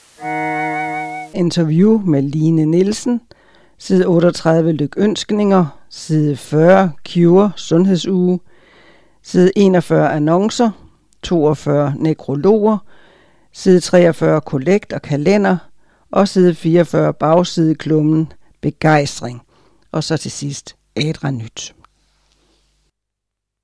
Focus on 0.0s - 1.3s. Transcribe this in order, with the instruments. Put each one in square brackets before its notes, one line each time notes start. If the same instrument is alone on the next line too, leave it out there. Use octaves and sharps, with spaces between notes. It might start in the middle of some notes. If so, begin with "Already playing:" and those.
[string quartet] D#3 [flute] F#5